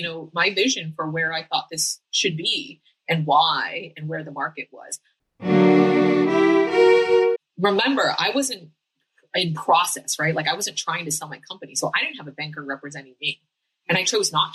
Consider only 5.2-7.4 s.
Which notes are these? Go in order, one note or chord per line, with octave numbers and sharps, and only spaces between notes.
D3 F#3 A#3 D4 F#4
E4 G4
F#4 A#4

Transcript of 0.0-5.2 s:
know, my vision for where I thought this should be and why and where the market was.